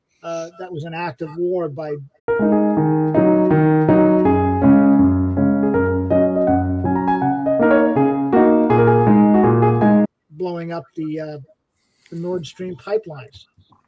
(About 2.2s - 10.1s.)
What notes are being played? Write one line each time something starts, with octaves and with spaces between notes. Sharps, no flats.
A#4
G#3 D#4
G#4
D#3
F#3 D#4
D#3
F#3 D#4
F#2 G#4
C#3 G#3 C#4
F#2
C#3 G#3 C#4
G#4
F#2 A#4
F#3 C#4 D#5
D#5
F#2 F#5
F#3 C#4 G#5
A#5
G#5
C#3 F#5
D#5
A#3 D#4 A#4
C#5
C#3 G#4
A#3 D#4 F#4
A#2 G#4
A#4
G#4
G#3 D#4
F#4
A#2 G#4
G#4
G#3 D#4 G#5